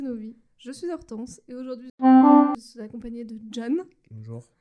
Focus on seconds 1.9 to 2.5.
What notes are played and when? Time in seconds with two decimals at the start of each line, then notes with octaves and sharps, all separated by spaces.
2.02 C4
2.23 D4